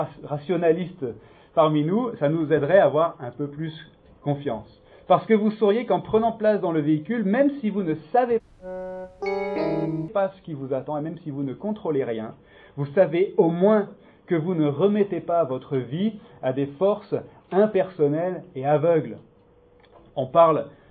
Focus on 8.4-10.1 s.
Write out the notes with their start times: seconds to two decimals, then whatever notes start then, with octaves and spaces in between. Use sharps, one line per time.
8.61 F#3
9.22 G3 G4 G#4 C#7
9.56 D#3 D#4 E4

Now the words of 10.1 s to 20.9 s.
pas ce qui vous attend et même si vous ne contrôlez rien, vous savez au moins que vous ne remettez pas votre vie à des forces impersonnelles et aveugles. On parle